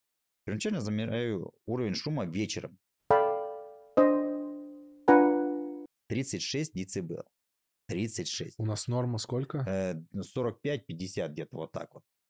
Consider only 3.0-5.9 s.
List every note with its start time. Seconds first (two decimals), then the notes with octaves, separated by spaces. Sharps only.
3.10 A4 D5 F5 G5 A5 B5
3.97 D4 C5 D#5
5.08 D4 F4 B4 F#5 G#5 A#5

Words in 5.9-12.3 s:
36 дБ. 36. У нас норма сколько? 45-50 ну, где-то вот так вот.